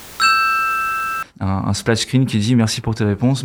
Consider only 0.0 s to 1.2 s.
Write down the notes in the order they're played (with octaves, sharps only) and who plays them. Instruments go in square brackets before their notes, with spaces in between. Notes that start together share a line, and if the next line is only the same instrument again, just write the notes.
[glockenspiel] E6 G6 E7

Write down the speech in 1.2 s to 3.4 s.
un, splash screen qui dit merci pour tes réponses.